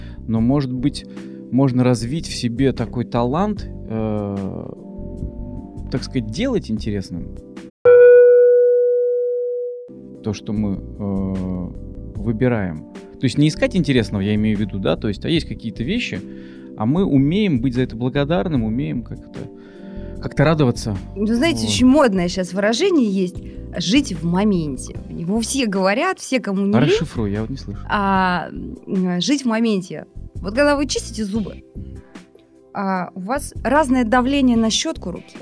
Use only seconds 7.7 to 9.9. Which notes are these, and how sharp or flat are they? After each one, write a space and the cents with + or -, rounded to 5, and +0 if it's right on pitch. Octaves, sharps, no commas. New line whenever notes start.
B4 -20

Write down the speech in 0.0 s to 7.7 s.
Но, может быть, можно развить в себе такой талант, э, так сказать, делать интересным